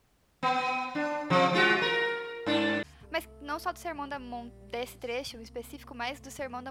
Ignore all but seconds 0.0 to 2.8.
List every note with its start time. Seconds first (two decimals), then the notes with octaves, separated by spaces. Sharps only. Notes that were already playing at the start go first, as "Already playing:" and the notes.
0.43 B3
0.95 D4
1.30 C3 F3
1.52 G#3 F4 F#4
1.82 A#4
2.46 G#2 D4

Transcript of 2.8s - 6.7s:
Mas não só do Sermão da Mon desse trecho em específico, mas do Sermão da